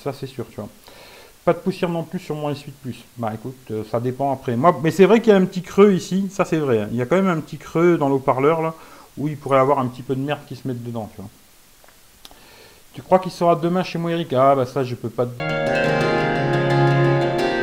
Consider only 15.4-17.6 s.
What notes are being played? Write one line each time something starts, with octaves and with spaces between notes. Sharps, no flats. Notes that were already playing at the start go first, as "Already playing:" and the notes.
Already playing: D#3 C#5 F5
A#3
C3
C5
D#3 G#3 A#4
C3 F4 G#4
D#3 G#3
C#3
F3 G#3
C#3 C#4 F4
F3 G#3
C3
F3 A#3
C3 D#4 G4